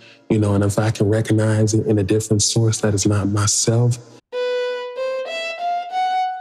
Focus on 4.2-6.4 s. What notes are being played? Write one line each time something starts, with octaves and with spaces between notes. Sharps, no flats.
B4
C5
E5
F5
F#5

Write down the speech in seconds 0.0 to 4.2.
You know, and if I can recognize it in a different source that is not myself,